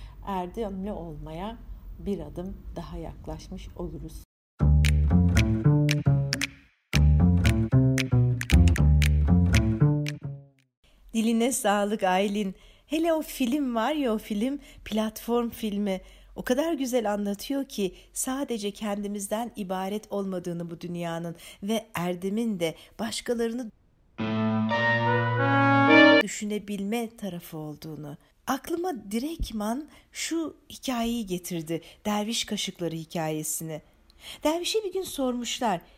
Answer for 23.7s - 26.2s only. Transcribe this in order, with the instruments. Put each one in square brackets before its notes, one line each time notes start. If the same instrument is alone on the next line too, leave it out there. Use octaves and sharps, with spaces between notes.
[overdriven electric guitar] A2 A3
[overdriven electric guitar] A#2 D5 [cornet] A#5
[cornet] B4
C#4
[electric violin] D#4 A#4 [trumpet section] D5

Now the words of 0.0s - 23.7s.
erdemli olmaya bir adım daha yaklaşmış oluruz. Diline sağlık Aylin. Hele o film var ya o film platform filmi o kadar güzel anlatıyor ki sadece kendimizden ibaret olmadığını bu dünyanın ve erdemin de başkalarını